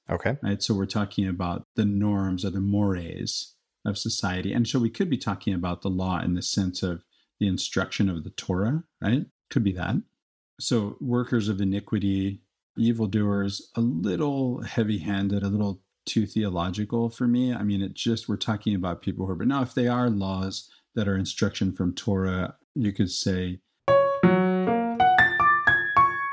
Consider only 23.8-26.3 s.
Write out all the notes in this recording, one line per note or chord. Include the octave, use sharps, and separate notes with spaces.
C#5
F#3
A#3
F#5
A6
D6
G#6
C#6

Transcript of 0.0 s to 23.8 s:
Okay. Right. So we're talking about the norms or the mores of society. And so we could be talking about the law in the sense of the instruction of the Torah, right? Could be that. So workers of iniquity, evildoers, a little heavy handed, a little too theological for me. I mean, it just, we're talking about people who are, but now if they are laws that are instruction from Torah, you could say